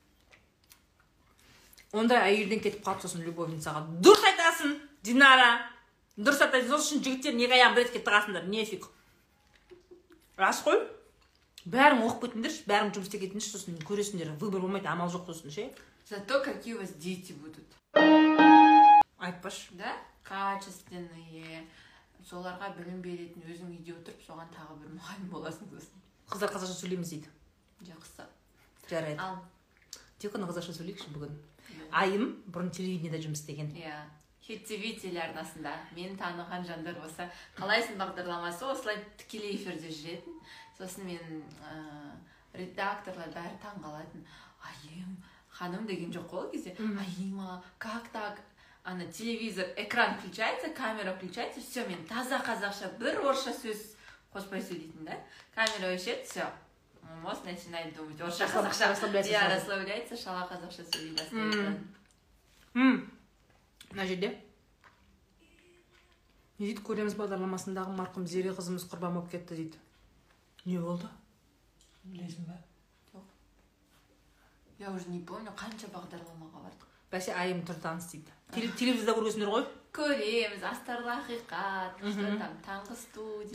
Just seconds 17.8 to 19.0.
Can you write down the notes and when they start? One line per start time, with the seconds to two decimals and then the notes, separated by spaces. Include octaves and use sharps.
17.96 D#4 D#5 A#5
18.39 D#4 G#5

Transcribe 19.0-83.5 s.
айтпашы Да? Качественные. Соларға білім беретін өзің үйде отырып соған тағы бір мұғалім боласың сосын. қыздар қазақша сөйлейміз дейді Жақсы. жарайды Ал. тек қана қазақша сөйлейікші бүгін айым бұрын телевидениеда жұмыс істеген. Иә. хит тв телеарнасында мені таныған жандар болса қалайсың бағдарламасы? Осылай тікелей эфирде жүретін. Сосын мен ә, редакторлар бәрі таңқалатын. Айым ханым деген жоқ қой ол кезде. Айыма как так? Ана телевизор экран включается камера включается все мен таза қазақша бір орысша сөз қоспай сөйлейтін да. Камера өшеді все мозг начинает думать. Орысша Расслаб- қазақша расслабляется иә расслабляется шала қазақша сөйлей бастайды мына жерде не дейді көреміз бағдарламасындағы марқұм зере қызымыз құрбан болып кетті дейді. Не болды? Білесің ба я уже не помню қанша бағдарламаға бардық. Бәсе айым тұр таныс дейді. Теле- телевизорда көресіңдер ғой? Көреміз астарлы ақиқат что там таңғы студия.